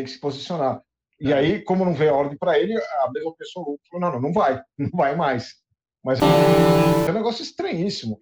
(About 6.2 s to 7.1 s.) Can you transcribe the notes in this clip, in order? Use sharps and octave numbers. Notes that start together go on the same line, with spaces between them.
D3 E3 F3 D4 G4